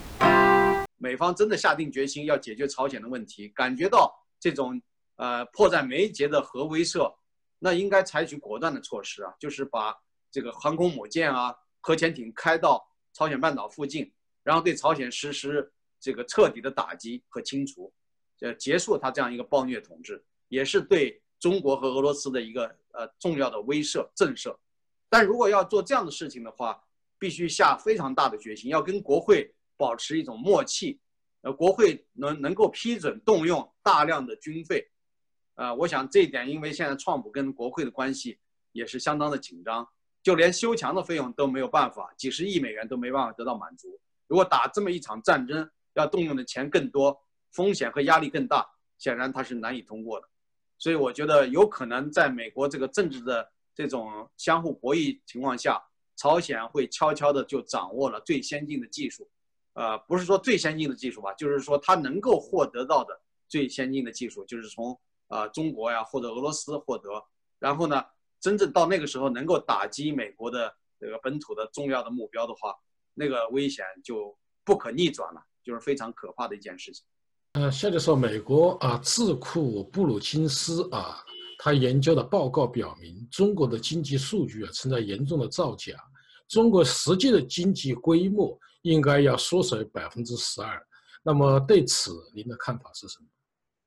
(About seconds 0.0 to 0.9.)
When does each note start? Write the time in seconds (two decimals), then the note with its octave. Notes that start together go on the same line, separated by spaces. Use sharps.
0.21 C3 G3 F4 G4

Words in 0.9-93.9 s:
美方真的下定决心要解决朝鲜的问题，感觉到这种呃迫在眉睫的核威慑，那应该采取果断的措施啊，就是把这个航空母舰啊、核潜艇开到朝鲜半岛附近，然后对朝鲜实施这个彻底的打击和清除，呃，结束他这样一个暴虐统治，也是对中国和俄罗斯的一个呃重要的威慑震慑。但如果要做这样的事情的话，必须下非常大的决心，要跟国会。保持一种默契，呃，国会能能够批准动用大量的军费，呃，我想这一点，因为现在创普跟国会的关系也是相当的紧张，就连修墙的费用都没有办法，几十亿美元都没办法得到满足。如果打这么一场战争，要动用的钱更多，风险和压力更大，显然它是难以通过的。所以我觉得有可能在美国这个政治的这种相互博弈情况下，朝鲜会悄悄的就掌握了最先进的技术。呃，不是说最先进的技术吧，就是说它能够获得到的最先进的技术，就是从啊中国呀或者俄罗斯获得。然后呢，真正到那个时候能够打击美国的这个本土的重要的目标的话，那个危险就不可逆转了，就是非常可怕的一件事情。呃，现在说美国啊智库布鲁金斯啊，他研究的报告表明，中国的经济数据啊存在严重的造假。中国实际的经济规模应该要缩水百分之十二，那么对此您的看法是什么？